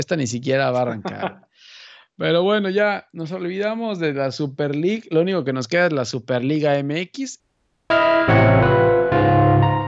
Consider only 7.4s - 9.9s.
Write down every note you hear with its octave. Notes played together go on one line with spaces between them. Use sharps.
E4 D#5 F6
A1 C3 C4 C#5 F#5
F4 B4
C#2 G#2 F4
A#5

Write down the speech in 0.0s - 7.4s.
Esta ni siquiera va a arrancar. Pero bueno, ya nos olvidamos de la Super League. Lo único que nos queda es la Superliga MX.